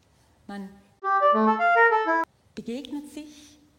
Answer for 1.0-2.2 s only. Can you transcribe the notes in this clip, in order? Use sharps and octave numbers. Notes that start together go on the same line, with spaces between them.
G4
D5
A3
A4
F5
A#4
A4
E4